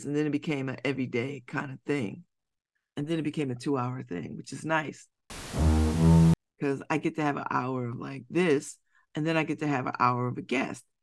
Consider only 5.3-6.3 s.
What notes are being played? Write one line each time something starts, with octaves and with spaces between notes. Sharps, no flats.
D#2
E2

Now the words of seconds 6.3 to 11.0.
because I get to have an hour of like this. And then I get to have an hour of a guest.